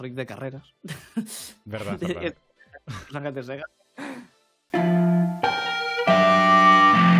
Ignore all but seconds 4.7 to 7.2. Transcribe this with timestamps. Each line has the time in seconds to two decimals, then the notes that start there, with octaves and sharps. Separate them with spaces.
4.74 F3 E4 F4
5.44 A#4 G5
6.07 G2 F#3 D4 E5 G5 D6
6.94 F3 A3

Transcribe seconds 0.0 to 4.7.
Sonic de carreras. Verdad, verdad. De Sega.